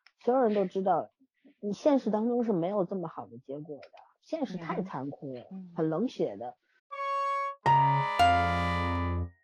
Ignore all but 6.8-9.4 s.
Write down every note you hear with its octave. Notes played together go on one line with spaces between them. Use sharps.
C#5 C#6
C#3 G#3 D5 A#5 B5
F2 F5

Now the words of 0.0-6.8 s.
所有人都知道，你现实当中是没有这么好的结果的，现实太残酷了，嗯很冷血的，